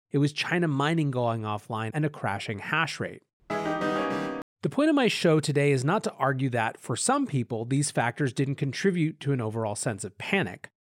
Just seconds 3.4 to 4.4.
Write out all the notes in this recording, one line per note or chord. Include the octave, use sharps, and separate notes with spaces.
E3 G#3 E4 G#4
D#4 G4
D#3 G3 B3 D#4
A#3 C#4
D#3 G3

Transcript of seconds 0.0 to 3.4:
It was China mining going offline and a crashing hash rate.